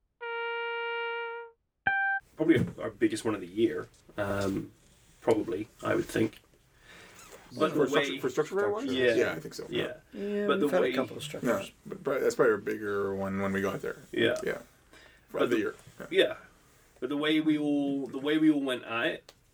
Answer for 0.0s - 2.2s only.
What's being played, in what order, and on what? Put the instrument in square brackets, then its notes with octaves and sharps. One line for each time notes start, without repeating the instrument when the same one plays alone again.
[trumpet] A#4
[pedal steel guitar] G5